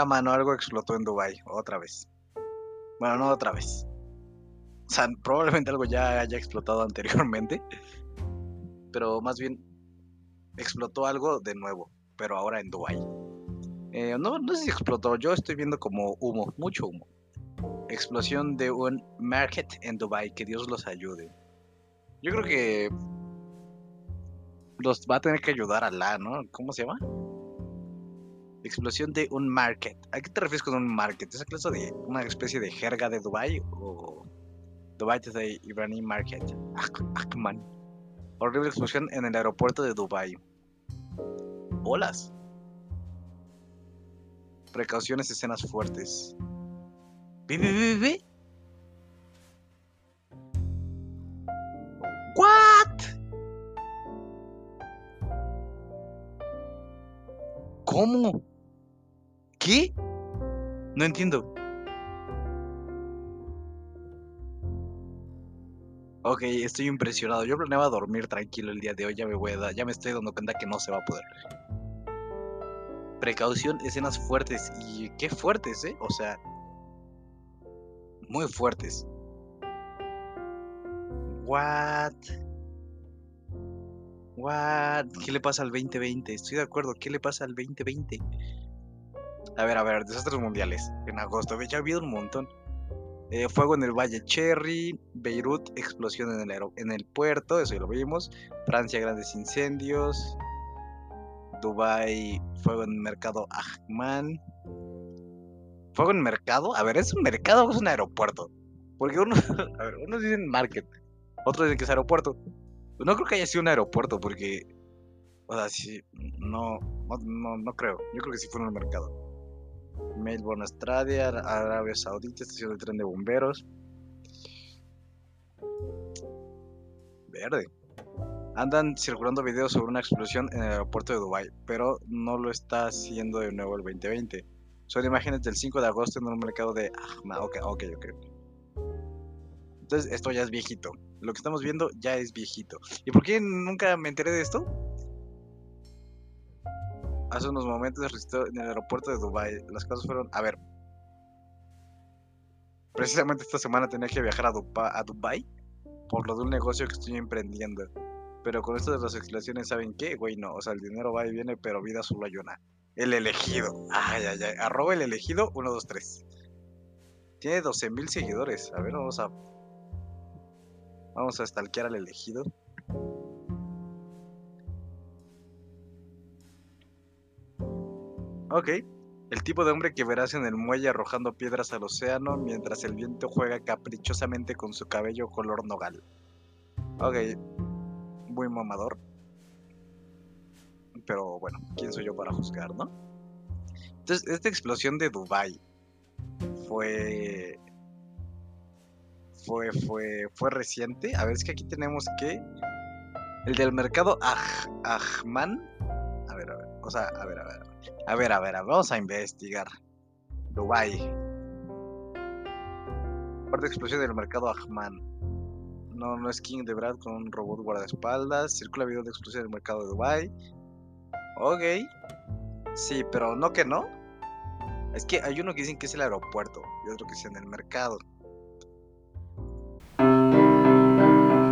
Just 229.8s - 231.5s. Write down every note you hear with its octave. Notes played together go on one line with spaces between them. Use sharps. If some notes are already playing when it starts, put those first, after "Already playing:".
C3
D#3 G3
C3
D#3 G3
C3